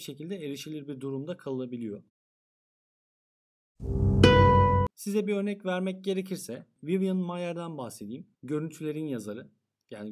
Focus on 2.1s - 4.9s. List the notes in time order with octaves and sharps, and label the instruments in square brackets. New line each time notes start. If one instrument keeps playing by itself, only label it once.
[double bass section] G1 C2 F#2
[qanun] B4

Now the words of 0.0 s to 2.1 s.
bir şekilde erişilir bir durumda kalabiliyor.